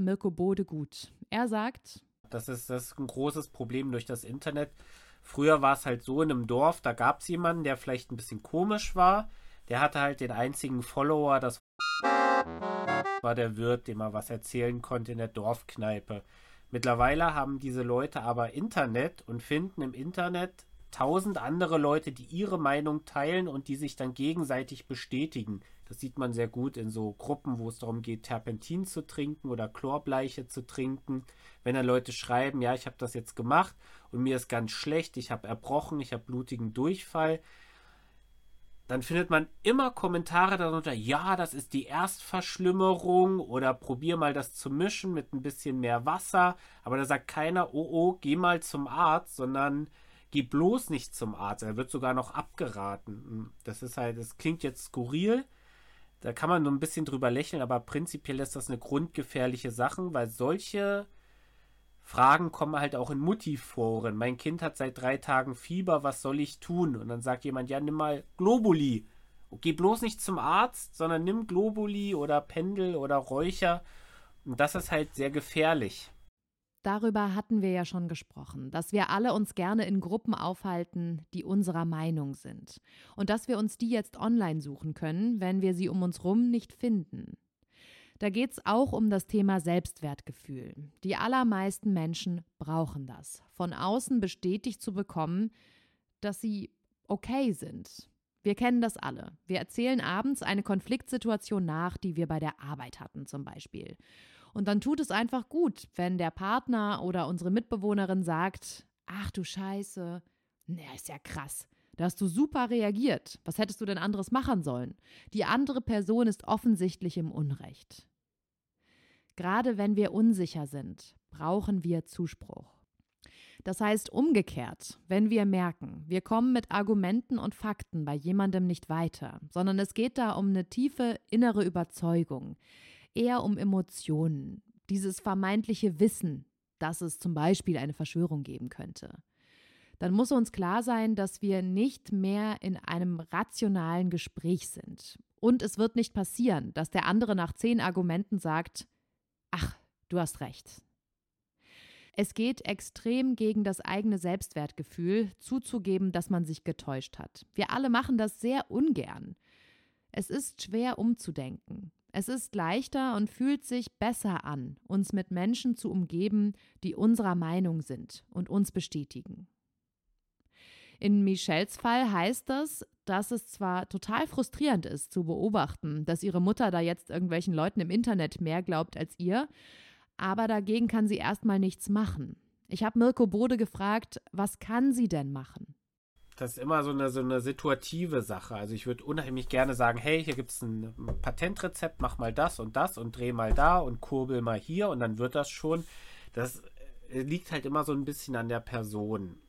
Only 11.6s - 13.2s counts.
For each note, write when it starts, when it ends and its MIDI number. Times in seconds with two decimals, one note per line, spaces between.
11.80 12.00 87
11.80 12.00 89
12.03 12.41 58
12.03 12.41 60
12.03 12.41 61
12.03 12.41 67
12.03 12.41 72
12.44 12.58 40
12.60 12.85 54
12.60 12.85 56
12.87 13.01 45
12.87 13.01 50
12.87 13.01 54
12.87 13.01 73
12.87 13.01 77
13.04 13.18 67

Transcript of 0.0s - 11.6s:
Mirko Bode gut. Er sagt, das ist, das ist ein großes Problem durch das Internet. Früher war es halt so in einem Dorf, da gab es jemanden, der vielleicht ein bisschen komisch war. Der hatte halt den einzigen Follower, das